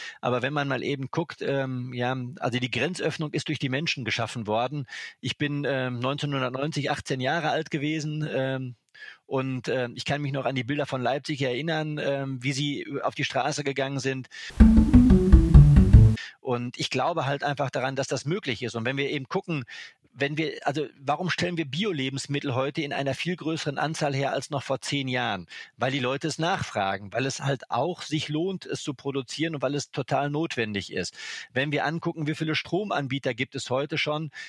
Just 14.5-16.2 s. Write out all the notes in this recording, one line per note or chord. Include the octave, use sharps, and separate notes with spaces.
A3
D4
B3
F#3
E3
D3
F#2
A2